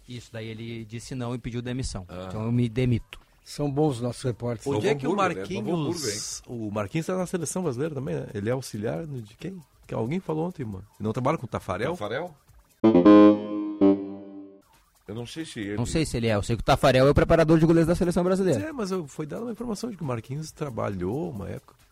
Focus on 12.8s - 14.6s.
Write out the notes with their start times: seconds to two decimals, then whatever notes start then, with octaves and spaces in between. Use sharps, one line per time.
12.83 A2
12.94 F2
13.05 G#2
13.81 G2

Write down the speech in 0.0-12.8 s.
Isso, daí ele disse não e pediu demissão. Então eu me demito. São bons os nossos repórteres. Onde é que o né? Marquinhos. O Marquinhos tá na seleção brasileira também, né? Ele é auxiliar de quem? Que alguém falou ontem, mano. Ele não trabalha com o Tafarel? Tafarel?